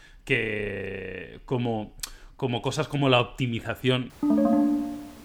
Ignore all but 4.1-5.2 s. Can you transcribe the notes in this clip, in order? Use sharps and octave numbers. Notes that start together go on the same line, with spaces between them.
D4
A3
C#5
A#3
D4